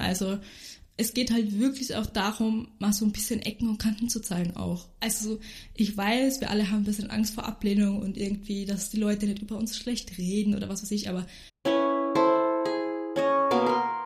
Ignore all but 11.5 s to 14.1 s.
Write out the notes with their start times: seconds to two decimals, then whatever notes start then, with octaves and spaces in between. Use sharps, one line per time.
11.65 C#4 E4 B4 C#5
12.15 E4 A4 C5
12.65 G#4
13.16 C#4 C#5 D#5
13.51 B2 A#3 B3 D6
13.66 A#4 C6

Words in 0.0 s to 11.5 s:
Also es geht halt wirklich auch darum, mal so ein bisschen Ecken und Kanten zu zeigen auch. Also so, ich weiß, wir alle haben ein bisschen Angst vor Ablehnung und irgendwie, dass die Leute nicht über uns schlecht reden oder was weiß ich, aber